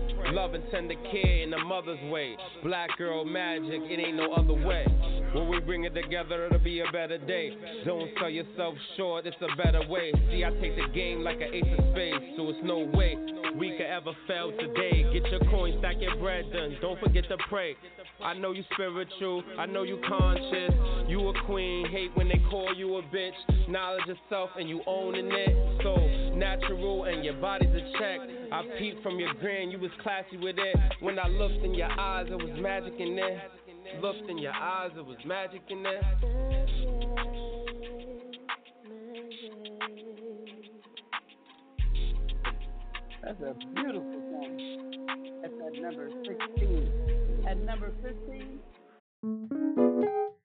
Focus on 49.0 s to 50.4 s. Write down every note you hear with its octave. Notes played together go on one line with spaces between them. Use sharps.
A3
C#4 D#4
B3 F4 G#4 B4 D5
G#4 G5